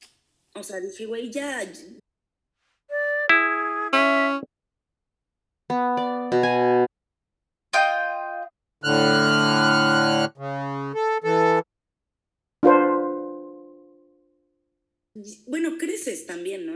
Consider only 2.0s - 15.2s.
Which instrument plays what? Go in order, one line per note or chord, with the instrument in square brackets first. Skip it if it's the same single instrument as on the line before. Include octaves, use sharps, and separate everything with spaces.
[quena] D5
[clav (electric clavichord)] E4 [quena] G#4
[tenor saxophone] C#4 [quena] E5
[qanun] B3
D5
B2
G#5
[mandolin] F4 D#5 G5
[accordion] A2 D3 F6 F#6
C#3
A4
E3 A4
[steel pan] D4 F4 B4 C5